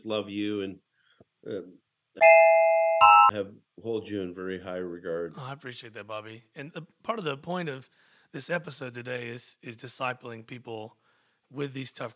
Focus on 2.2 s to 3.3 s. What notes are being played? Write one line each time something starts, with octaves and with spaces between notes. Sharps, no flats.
E5 G#5 C7 D#7 E7
G#5 A#5 C6 E6 E7 F7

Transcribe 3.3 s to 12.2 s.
have hold you in very high regard. Oh, I appreciate that, Bobby. And the, part of the point of this episode today is is discipling people with these tough